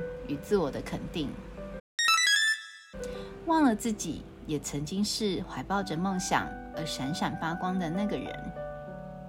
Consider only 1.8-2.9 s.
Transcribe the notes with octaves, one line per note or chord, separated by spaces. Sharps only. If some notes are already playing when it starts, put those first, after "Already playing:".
A#6
E6
B6
G#6
A6